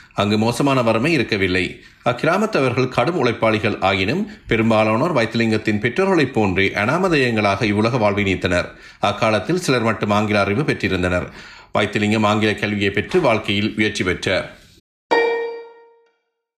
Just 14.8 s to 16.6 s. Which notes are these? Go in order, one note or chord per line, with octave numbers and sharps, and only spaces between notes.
A#4 A#5